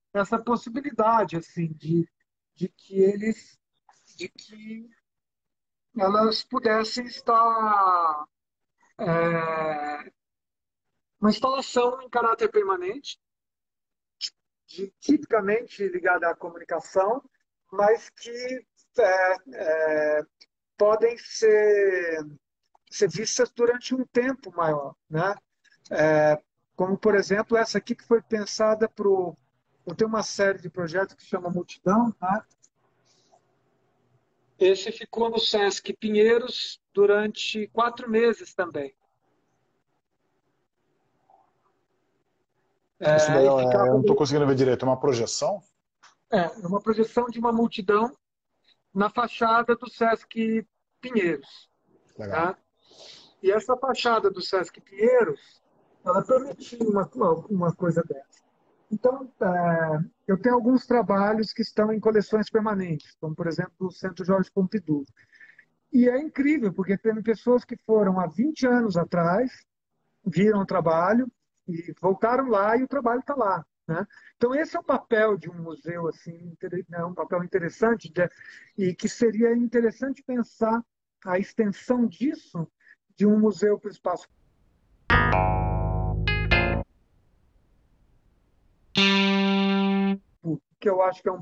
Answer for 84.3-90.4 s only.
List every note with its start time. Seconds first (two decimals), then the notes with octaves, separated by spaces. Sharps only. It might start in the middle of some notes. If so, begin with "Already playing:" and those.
85.10 G#1 E2 A#3 B3
85.32 F#2
86.28 G#4
86.51 A1 F2 A#2 F4 G#4 C5
88.97 G3